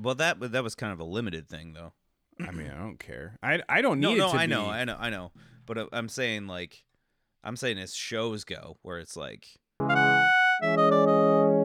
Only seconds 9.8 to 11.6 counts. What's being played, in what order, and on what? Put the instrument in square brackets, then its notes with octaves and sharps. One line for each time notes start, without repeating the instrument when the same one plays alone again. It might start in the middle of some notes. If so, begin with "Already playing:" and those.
Already playing: [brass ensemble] C#3 E3 G#3
[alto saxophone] F5
F#5
[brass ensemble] E3 G#3 C#4 [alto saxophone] E5
[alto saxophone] D#5
D5
D#5